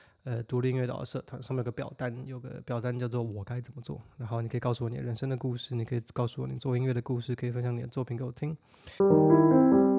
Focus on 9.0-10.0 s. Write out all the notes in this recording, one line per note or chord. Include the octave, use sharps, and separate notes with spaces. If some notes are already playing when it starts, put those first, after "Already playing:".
Already playing: G3
D#3
E4
C4
G3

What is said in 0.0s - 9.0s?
呃独立音乐岛的社团上面有个表单，有个表单叫做“我该怎么做”。然后你可以告诉我你的人生的故事，你可以告诉我你做音乐的故事，可以分享你的作品给我听。